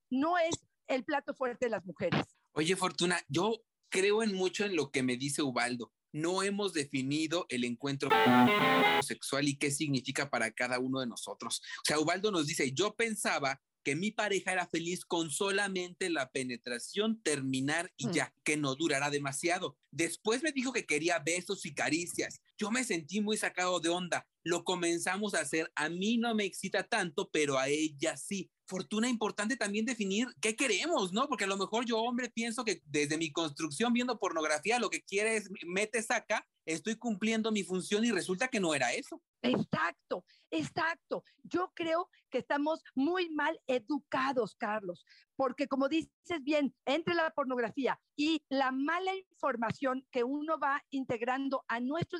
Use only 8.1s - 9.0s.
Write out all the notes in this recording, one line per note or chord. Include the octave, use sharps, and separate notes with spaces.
A4 G5
B2
G#3
D3 C4
G#4 B4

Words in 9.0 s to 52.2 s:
sexual y qué significa para cada uno de nosotros. O sea, Ubaldo nos dice, yo pensaba que mi pareja era feliz con solamente la penetración, terminar y mm. ya, que no durará demasiado. Después me dijo que quería besos y caricias. Yo me sentí muy sacado de onda. Lo comenzamos a hacer. A mí no me excita tanto, pero a ella sí fortuna importante también definir qué queremos, ¿no? Porque a lo mejor yo, hombre, pienso que desde mi construcción viendo pornografía, lo que quiere es mete, saca, estoy cumpliendo mi función y resulta que no era eso. Exacto, exacto. Yo creo que estamos muy mal educados, Carlos, porque como dices bien, entre la pornografía y la mala información que uno va integrando a nuestro